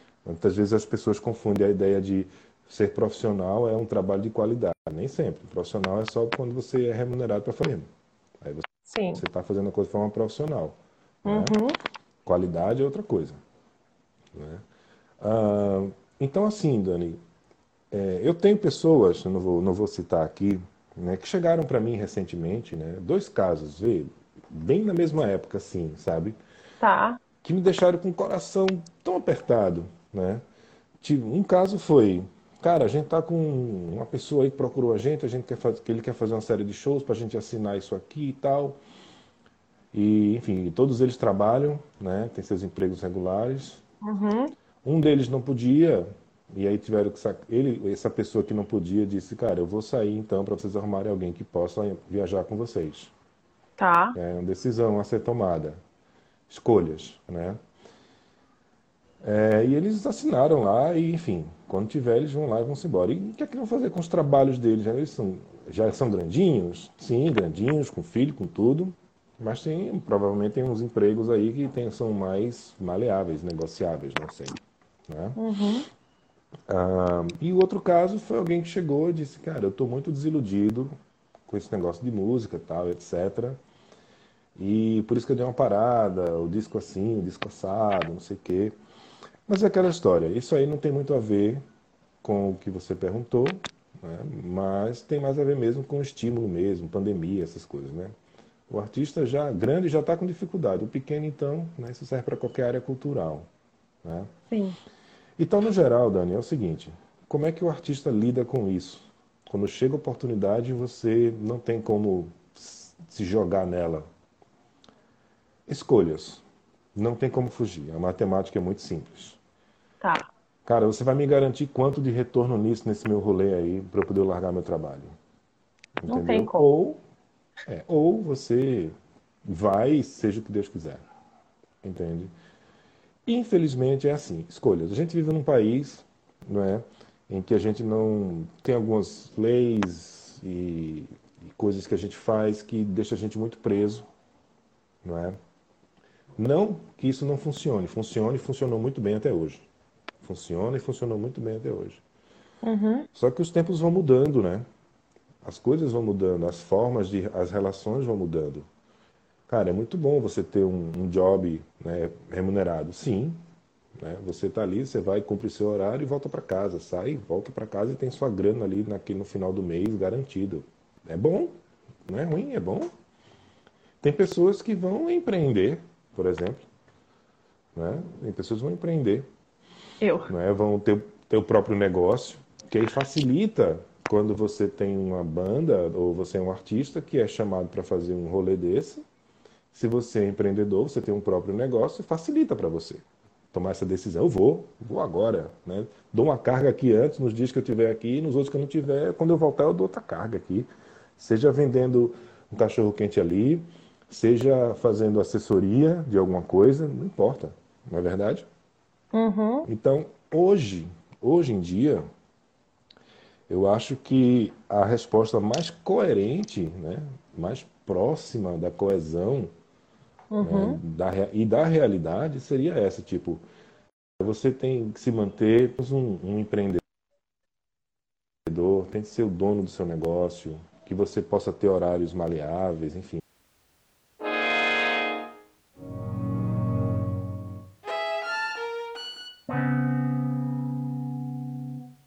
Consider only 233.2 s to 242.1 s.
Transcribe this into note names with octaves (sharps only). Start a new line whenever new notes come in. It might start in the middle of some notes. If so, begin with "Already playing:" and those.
D3 A#3 C4 D#4 F4 G#4
F#1 G2 A#2 D#3 F#3 C#4
G#4 E5
A5 F6
A#4
F#6
C#3 B3 C4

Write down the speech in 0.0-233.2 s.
muitas vezes as pessoas confundem a ideia de ser profissional é um trabalho de qualidade. Nem sempre. Profissional é só quando você é remunerado para fazer. Aí você está fazendo a coisa de forma profissional. Né? Uhum. Né? Qualidade é outra coisa. Né? Ah, então, assim, Dani, é, eu tenho pessoas, não vou, não vou citar aqui, né, que chegaram para mim recentemente, né, dois casos, vê, bem na mesma época, assim, sabe? Tá. Que me deixaram com o coração tão apertado, né? Um caso foi, cara, a gente tá com uma pessoa aí que procurou a gente, a gente quer fazer, que ele quer fazer uma série de shows para a gente assinar isso aqui e tal. E, enfim, todos eles trabalham, né? Tem seus empregos regulares. Uhum. Um deles não podia, e aí tiveram que sacar. Ele, essa pessoa que não podia disse, cara, eu vou sair então para vocês arrumarem alguém que possa viajar com vocês. Tá. É uma decisão a ser tomada. Escolhas, né? É, e eles assinaram lá e, enfim, quando tiver eles vão lá e vão se embora. E o que é que vão fazer com os trabalhos deles? Eles são, já são grandinhos? Sim, grandinhos, com filho, com tudo. Mas tem, provavelmente tem uns empregos aí que tem, são mais maleáveis, negociáveis, não sei. Né? Uhum. Ah, e o outro caso foi alguém que chegou e disse, cara, eu estou muito desiludido com esse negócio de música tal, etc. E por isso que eu dei uma parada, o disco assim, o disco assado, não sei o quê. Mas é aquela história, isso aí não tem muito a ver com o que você perguntou, né? mas tem mais a ver mesmo com o estímulo mesmo, pandemia, essas coisas, né? O artista já grande já está com dificuldade, o pequeno então, né, isso serve para qualquer área cultural, né? Sim. Então, no geral, Dani, é o seguinte: como é que o artista lida com isso? Quando chega a oportunidade, você não tem como se jogar nela. Escolhas. Não tem como fugir. A matemática é muito simples. Tá. Cara, você vai me garantir quanto de retorno nisso, nesse meu rolê aí, para eu poder largar meu trabalho? Entendeu? Não tem como. Ou, é, ou você vai, seja o que Deus quiser. Entende? Infelizmente é assim, escolhas. A gente vive num país, não é, em que a gente não tem algumas leis e, e coisas que a gente faz que deixa a gente muito preso, não é? Não que isso não funcione, funciona e funcionou muito bem até hoje. Funciona e funcionou muito bem até hoje. Uhum. Só que os tempos vão mudando, né? As coisas vão mudando, as formas de, as relações vão mudando. Cara, é muito bom você ter um, um job né, remunerado. Sim, né? Você está ali, você vai cumprir seu horário e volta para casa. Sai, volta para casa e tem sua grana ali naquele, no final do mês garantido. É bom, não é ruim, é bom. Tem pessoas que vão empreender, por exemplo. Né? Tem pessoas que vão empreender. Eu. Né? Vão ter, ter o próprio negócio, que aí facilita quando você tem uma banda ou você é um artista que é chamado para fazer um rolê desse se você é empreendedor, você tem um próprio negócio, facilita para você. tomar essa decisão. Eu vou, vou agora, né? Dou uma carga aqui antes, nos dias que eu tiver aqui, nos outros que eu não tiver, quando eu voltar eu dou outra carga aqui. Seja vendendo um cachorro quente ali, seja fazendo assessoria de alguma coisa, não importa, não é verdade? Uhum. Então, hoje, hoje em dia, eu acho que a resposta mais coerente, né, mais próxima da coesão Uhum. né, e da realidade seria essa, tipo, você tem que se manter um, um empreendedor, tem que ser o dono do seu negócio, que você possa ter horários maleáveis, enfim,